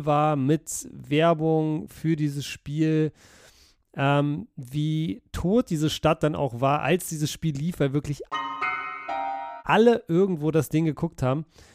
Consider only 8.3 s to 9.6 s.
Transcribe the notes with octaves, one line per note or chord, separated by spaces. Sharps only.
A#5 C6 D#6 A#6 F#7
D#6 E6 F#6 C7 C#7 D#7
E5 F5 G5 A#5